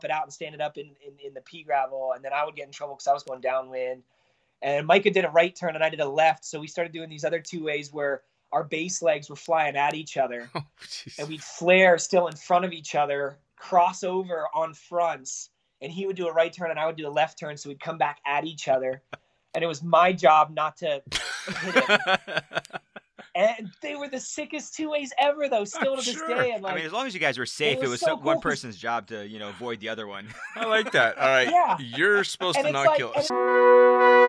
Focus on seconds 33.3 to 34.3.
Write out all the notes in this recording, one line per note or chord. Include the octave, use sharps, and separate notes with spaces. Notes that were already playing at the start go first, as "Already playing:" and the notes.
Already playing: B3 F#4
B4
B4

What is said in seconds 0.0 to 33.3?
it out and stand it up in, in, in the pea gravel, and then I would get in trouble because I was going downwind. And Micah did a right turn and I did a left, so we started doing these other two ways where our base legs were flying at each other, oh, and we'd flare still in front of each other, cross over on fronts, and he would do a right turn and I would do a left turn, so we'd come back at each other, and it was my job not to hit him. And they were the sickest two ways ever, though. Ah, still I'm to this sure. day, and I like mean, as long as you guys were safe, it was was, so some, one person's job to you know avoid the other one. I like that. All right, Yeah. you're supposed and to it's not like, kill and us.